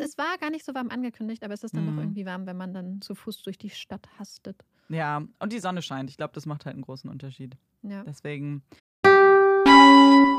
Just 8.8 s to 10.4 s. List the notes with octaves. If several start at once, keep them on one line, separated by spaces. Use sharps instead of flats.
G4
C#4 B5